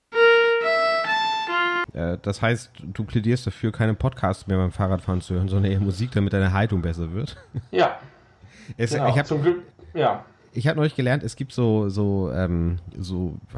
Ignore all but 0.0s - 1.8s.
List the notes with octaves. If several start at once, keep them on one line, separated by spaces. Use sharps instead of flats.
A#4
E5
A5
F4